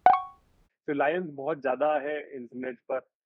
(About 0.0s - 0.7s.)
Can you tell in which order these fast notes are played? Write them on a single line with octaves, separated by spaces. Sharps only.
F#5 G5 C#6